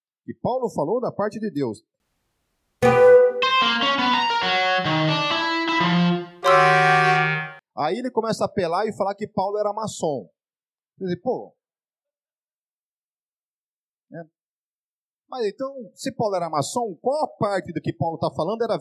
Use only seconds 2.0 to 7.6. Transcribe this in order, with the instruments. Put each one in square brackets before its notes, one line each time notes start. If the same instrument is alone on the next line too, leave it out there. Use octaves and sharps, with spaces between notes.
[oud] B3 G4 [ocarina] B4
[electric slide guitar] C5
A#3
C#4
B3
A#5
A#4
F#3
D#3
D4
E4
E4
F3
[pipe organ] D#3 [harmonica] F#4 G4 [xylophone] C#5 C6 E6